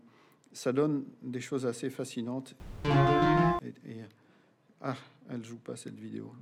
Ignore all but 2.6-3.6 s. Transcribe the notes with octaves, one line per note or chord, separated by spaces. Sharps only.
D3
C#3 F4
D3
D#3
E3